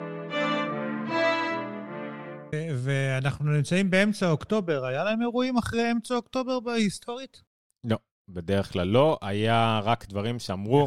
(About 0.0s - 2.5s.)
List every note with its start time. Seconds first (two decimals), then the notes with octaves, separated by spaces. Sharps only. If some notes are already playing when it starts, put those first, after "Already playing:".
Already playing: E3 G#3 D4
0.31 E3 A3 C4 D4 D5
0.70 D3 F3 A3
1.10 B2 B3 D4 E4 E5
1.49 B2 G#3 D4
1.88 D3 F3 A3 D4